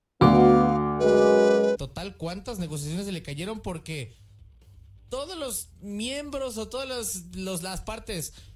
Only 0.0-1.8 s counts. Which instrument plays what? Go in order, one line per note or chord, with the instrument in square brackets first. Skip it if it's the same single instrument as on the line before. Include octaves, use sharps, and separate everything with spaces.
[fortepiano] D2 [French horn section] B3 [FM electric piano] F#4 D6 [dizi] F5
[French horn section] F#2 G#3 [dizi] B4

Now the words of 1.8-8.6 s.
total cuántas negociaciones se le cayeron porque todos los miembros o todas los, las partes